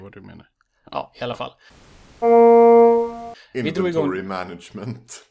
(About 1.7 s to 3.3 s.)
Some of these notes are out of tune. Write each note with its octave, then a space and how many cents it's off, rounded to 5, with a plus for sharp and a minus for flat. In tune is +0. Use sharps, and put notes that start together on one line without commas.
A#3 +0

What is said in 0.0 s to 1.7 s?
vad du menar. Ja, i alla fall.